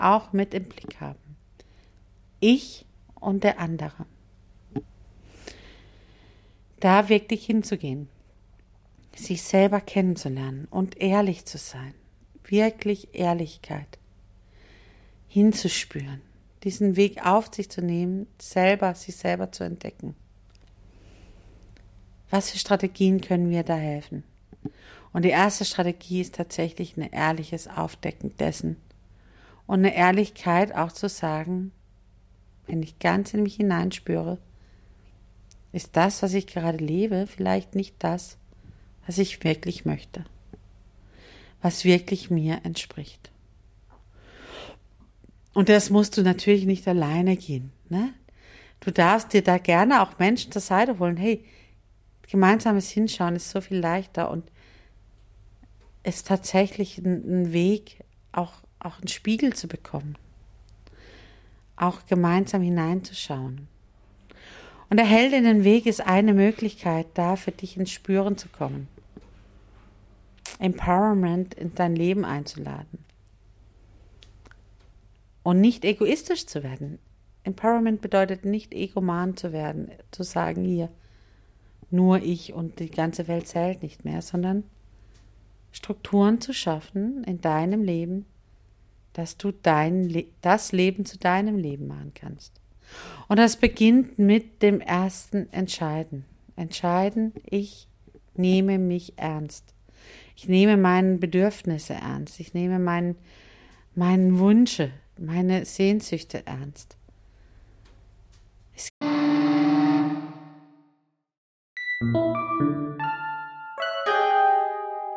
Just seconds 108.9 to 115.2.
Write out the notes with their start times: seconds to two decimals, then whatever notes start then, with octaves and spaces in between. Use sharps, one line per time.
109.02 D#3 D4
111.77 B6
112.01 A#2
112.15 E4
112.35 D6
112.60 D3
112.99 A5 F6
113.78 C#5 E5 F#6
114.06 G4 G#4 D#5 G5